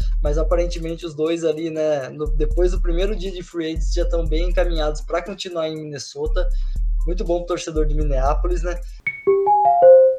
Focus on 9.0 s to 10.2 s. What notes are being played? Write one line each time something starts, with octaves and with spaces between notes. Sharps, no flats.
C#7
G4
G#5
F5
C5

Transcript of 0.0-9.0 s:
mas aparentemente os dois ali, né, no, depois do primeiro dia de free agents já estão bem encaminhados para continuar em Minnesota. Muito bom torcedor de Minneapolis, né?